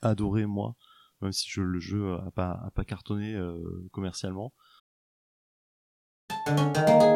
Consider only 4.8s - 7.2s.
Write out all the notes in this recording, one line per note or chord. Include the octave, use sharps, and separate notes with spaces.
A5
D3
C#4
D#3
A#3
G#4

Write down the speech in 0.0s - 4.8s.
adoré moi même si je, le jeu a pas a pas cartonné euh, commercialement